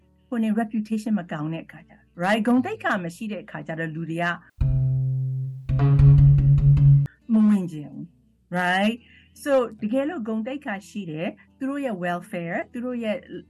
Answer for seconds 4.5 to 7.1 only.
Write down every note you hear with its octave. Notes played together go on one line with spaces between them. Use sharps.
C3
C3
C#3
C#3
C#3
C#3
C#3
C#3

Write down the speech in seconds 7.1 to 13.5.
မဝင်ကြဘူး right so တကယ်လို့ဂုံတိတ်ခါရှိတယ်သူတို့ရဲ့ welfare သူတို့ရဲ့